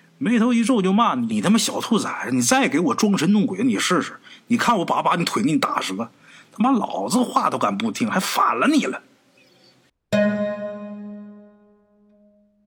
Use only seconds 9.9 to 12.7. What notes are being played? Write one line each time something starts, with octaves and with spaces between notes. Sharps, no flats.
G#3 D#5